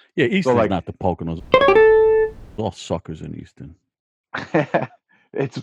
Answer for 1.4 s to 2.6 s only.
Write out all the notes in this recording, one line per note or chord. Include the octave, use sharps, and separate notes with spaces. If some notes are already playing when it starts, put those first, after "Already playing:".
C5
C#5
G4
A4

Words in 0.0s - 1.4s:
Yeah. Easton's like- not the Poconos,